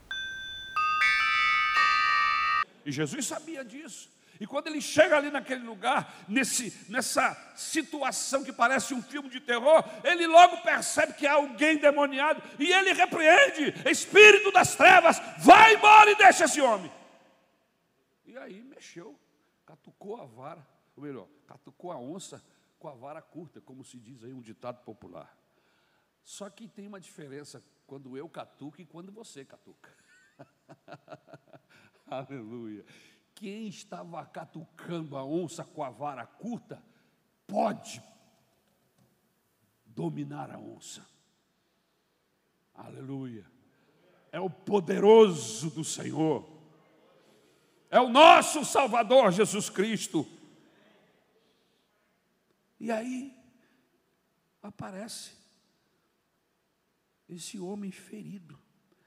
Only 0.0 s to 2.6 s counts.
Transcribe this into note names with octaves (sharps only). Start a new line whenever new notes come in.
G6
D#6 E7
G6 A6 B6 C#7 D7
E6 D7
D6 D#6 A#6 C#7 E7 F7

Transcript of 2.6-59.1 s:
E Jesus sabia disso. E quando ele chega ali naquele lugar, nesse, nessa situação que parece um filme de terror, ele logo percebe que há alguém demoniado e ele repreende: Espírito das trevas, vai embora e deixa esse homem. E aí mexeu, catucou a vara, ou melhor, catucou a onça com a vara curta, como se diz aí um ditado popular. Só que tem uma diferença quando eu catuco e quando você catuca. Aleluia quem estava catucando a onça com a vara curta pode dominar a onça. Aleluia. É o poderoso do Senhor. É o nosso Salvador Jesus Cristo. E aí aparece esse homem ferido,